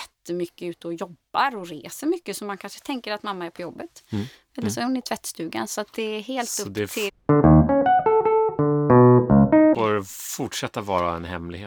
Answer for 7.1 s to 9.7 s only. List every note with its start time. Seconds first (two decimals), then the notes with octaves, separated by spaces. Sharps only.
7.29 D3
7.44 D#2
7.69 C#4
7.86 F#5
8.06 A4
8.25 A4
8.59 D3
8.90 B2
9.30 C#2
9.52 D#4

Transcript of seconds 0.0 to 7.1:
jättemycket ute och jobbar och reser mycket så man kanske tänker att mamma är på jobbet. Eller så är hon i tvättstugan så att det är helt Så upp det till...